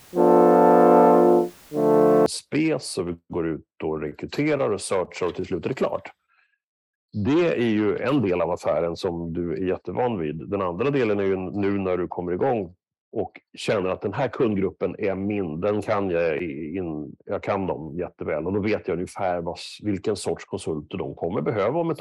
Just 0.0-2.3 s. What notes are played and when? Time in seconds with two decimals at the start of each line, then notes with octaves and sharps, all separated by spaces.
0.15 F3 B3 D4 F4 A4
1.74 D3 F3 A3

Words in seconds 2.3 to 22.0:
spes och vi går ut och rekryterar och searchar och till slut är det klart. Det är ju en del av affären som du är jättevan vid. Den andra delen är ju nu när du kommer igång och känner att den här kundgruppen är min, den kan jag, in, jag kan dem jätteväl och då vet jag ungefär vad, vilken sorts konsulter de kommer behöva om ett